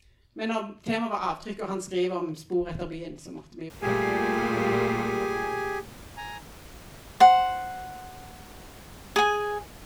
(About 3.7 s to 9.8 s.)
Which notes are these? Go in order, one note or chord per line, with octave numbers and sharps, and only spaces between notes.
A#2 G3 A3 G4 G#4 G#5
G#5 A#5
C5 F#5
G#4 G#5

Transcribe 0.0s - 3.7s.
men når temaet var avtrykk, og han skriver om spor etter byen, så måtte vi